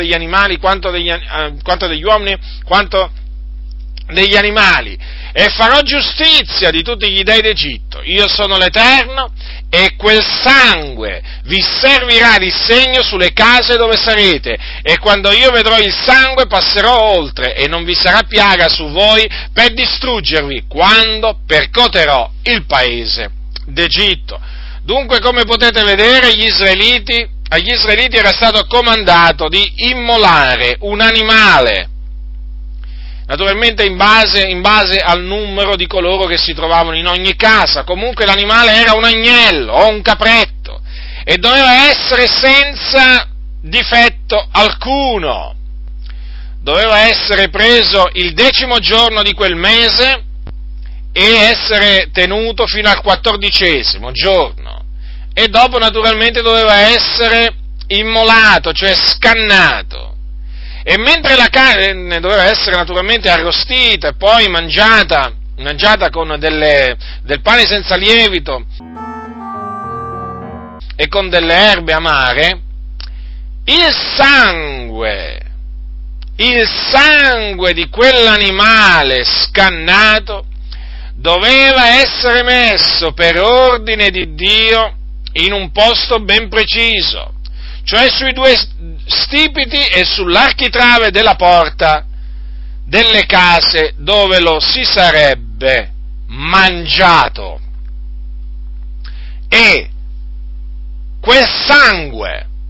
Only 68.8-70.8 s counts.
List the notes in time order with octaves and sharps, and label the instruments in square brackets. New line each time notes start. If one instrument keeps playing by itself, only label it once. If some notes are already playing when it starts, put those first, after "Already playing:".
Already playing: [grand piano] E2
[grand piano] A#3 [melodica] A4
[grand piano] A#3
[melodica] G4
[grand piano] G#2
E1
F#3
D#2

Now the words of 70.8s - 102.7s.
e con delle erbe amare, il sangue, il sangue di quell'animale scannato doveva essere messo per ordine di Dio in un posto ben preciso, cioè sui due stipiti e sull'architrave della porta delle case dove lo si sarebbe mangiato. E quel sangue